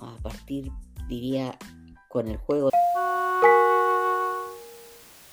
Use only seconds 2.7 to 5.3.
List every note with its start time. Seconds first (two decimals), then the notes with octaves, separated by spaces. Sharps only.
2.73 F5
2.96 F#4
3.42 A#4 G#5 B6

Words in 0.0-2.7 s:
a partir, diría, con el juego